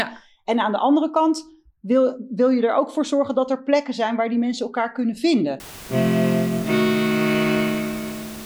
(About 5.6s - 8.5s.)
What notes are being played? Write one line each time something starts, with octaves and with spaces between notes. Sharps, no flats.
C3 F3 A3
D#3 A3 F#4